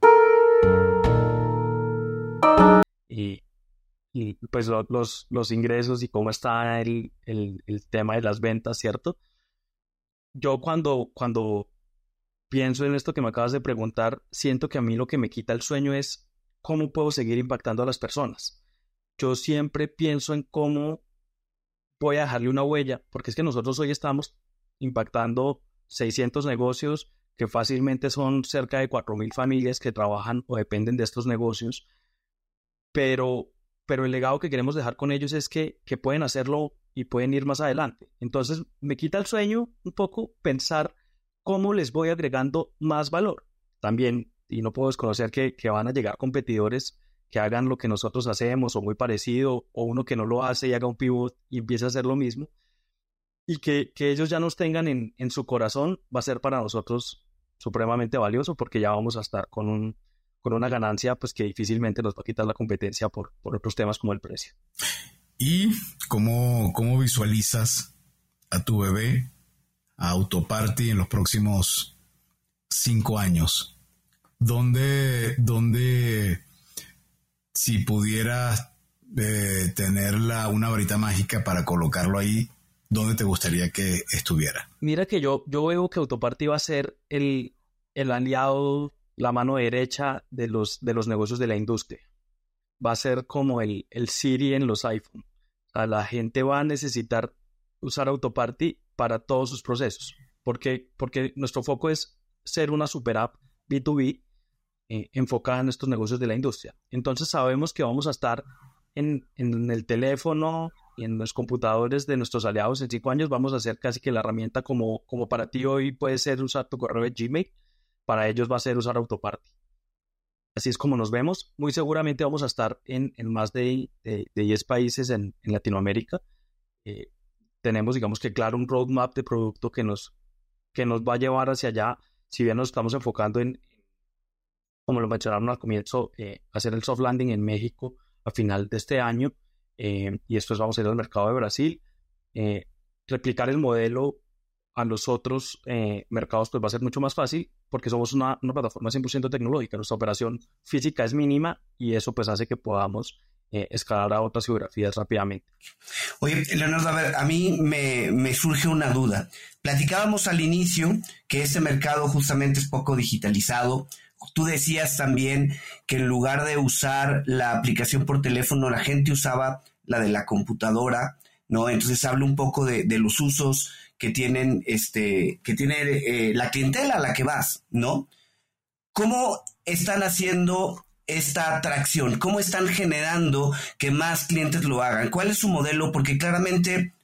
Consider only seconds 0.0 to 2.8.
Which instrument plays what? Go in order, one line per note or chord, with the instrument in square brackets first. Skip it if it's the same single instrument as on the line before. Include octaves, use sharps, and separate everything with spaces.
[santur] A4 A#4
[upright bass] F#2
A#2 D#3
[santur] D#4 D5 E6
[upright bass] F#3 [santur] D4 D#4 G#4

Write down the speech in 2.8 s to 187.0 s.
y, y pues los, los ingresos y cómo está el, el, el, tema de las ventas, ¿cierto? Yo cuando, cuando pienso en esto que me acabas de preguntar, siento que a mí lo que me quita el sueño es cómo puedo seguir impactando a las personas. Yo siempre pienso en cómo voy a dejarle una huella, porque es que nosotros hoy estamos impactando 600 negocios que fácilmente son cerca de 4.000 familias que trabajan o dependen de estos negocios, pero, pero el legado que queremos dejar con ellos es que, que pueden hacerlo y pueden ir más adelante. Entonces me quita el sueño un poco pensar cómo les voy agregando más valor. También, y no puedo desconocer que, que van a llegar competidores que hagan lo que nosotros hacemos o muy parecido, o uno que no lo hace y haga un pivot y empiece a hacer lo mismo, y que, que ellos ya nos tengan en, en, su corazón, va a ser para nosotros supremamente valioso porque ya vamos a estar con, un, con una ganancia pues que difícilmente nos va a quitar la competencia por, por otros temas como el precio. ¿Y cómo, cómo visualizas a tu bebé, a Autoparty en los próximos cinco años? ¿Dónde, dónde si pudieras eh, tener una varita mágica para colocarlo ahí, ¿dónde te gustaría que estuviera? Mira que yo, yo veo que Autoparty va a ser el, el aliado, la mano derecha de los, de los negocios de la industria. Va a ser como el, el Siri en los iPhone. O la gente va a necesitar usar Autoparty para todos sus procesos. Porque, porque nuestro foco es ser una super app B2B eh, enfocada en estos negocios de la industria. Entonces sabemos que vamos a estar en, en, el teléfono y en los computadores de nuestros aliados en cinco años. Vamos a hacer casi que la herramienta como, como para ti hoy puede ser usar tu correo de Gmail, para ellos va a ser usar Autoparty. Así es como nos vemos. Muy seguramente vamos a estar en, en más de, de, de, 10 países en, en Latinoamérica. Eh, tenemos, digamos que claro, un roadmap de producto que nos, que nos va a llevar hacia allá. Si bien nos estamos enfocando en, como lo mencionaron al comienzo, eh, hacer el soft landing en México a final de este año eh, y después vamos a ir al mercado de Brasil. Eh, replicar el modelo a los otros eh, mercados pues va a ser mucho más fácil porque somos una, una, plataforma 100% tecnológica. Nuestra operación física es mínima y eso pues hace que podamos eh, escalar a otras geografías rápidamente. Oye, Leonardo, a ver, a mí me, me surge una duda. Platicábamos al inicio que este mercado justamente es poco digitalizado, Tú decías también que en lugar de usar la aplicación por teléfono, la gente usaba la de la computadora, ¿no? Entonces habla un poco de, los usos que tienen, este, que tiene eh, la clientela a la que vas, ¿no? ¿Cómo están haciendo esta atracción? ¿Cómo están generando que más clientes lo hagan? ¿Cuál es su modelo? Porque claramente